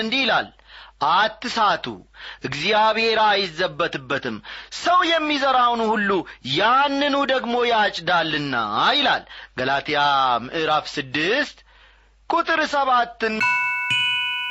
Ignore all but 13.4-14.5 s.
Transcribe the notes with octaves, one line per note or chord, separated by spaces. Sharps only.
B5 F#6 C#7 E7
D#7 F#7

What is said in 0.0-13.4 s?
እንዲህ ይላል አትሳቱ እግዚአብሔር አይዘበትበትም። ሰው የሚዘራውን ሁሉ ያንኑ ደግሞ ያጭዳልና ይላል። ገላትያ ምዕራፍ ስድስት ቁጥር ሰባትን